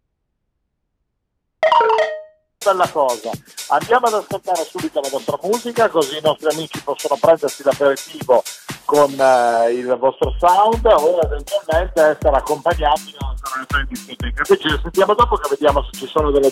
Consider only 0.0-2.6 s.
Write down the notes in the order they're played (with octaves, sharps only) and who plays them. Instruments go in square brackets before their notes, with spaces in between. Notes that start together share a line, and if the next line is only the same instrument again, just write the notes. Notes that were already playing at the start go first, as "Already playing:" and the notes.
[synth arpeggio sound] D#5
A#5
A4
A5
D#5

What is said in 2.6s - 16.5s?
bella cosa, andiamo ad ascoltare subito la vostra musica così i nostri amici possono prendersi l'aperitivo con eh, il vostro sound o eventualmente essere accompagnati da una in discoteca. Ci sentiamo dopo che vediamo se ci sono delle